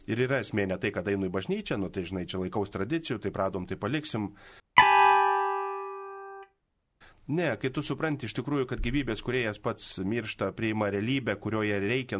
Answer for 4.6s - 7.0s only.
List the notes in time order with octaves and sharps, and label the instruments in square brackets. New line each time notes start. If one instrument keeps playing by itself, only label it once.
[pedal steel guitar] G4 G#5 A5 B5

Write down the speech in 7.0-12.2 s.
Ne, kai tu supranti iš tikrųjų, kad gyvybės kuriejas pats miršta, priima realybę, kurioje reikia